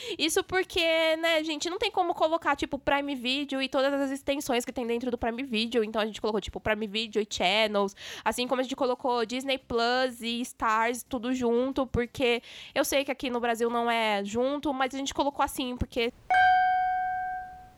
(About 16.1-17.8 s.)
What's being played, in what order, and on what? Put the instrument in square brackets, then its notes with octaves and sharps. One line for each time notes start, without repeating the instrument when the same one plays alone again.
[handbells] F#5 G6